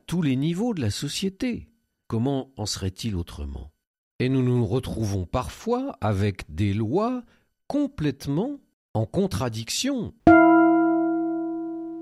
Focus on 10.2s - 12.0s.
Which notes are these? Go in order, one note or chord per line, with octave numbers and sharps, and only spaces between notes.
E4 F5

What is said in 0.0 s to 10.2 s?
tous les niveaux de la société. Comment en serait-il autrement? Et nous nous retrouvons parfois avec des lois complètement en contradiction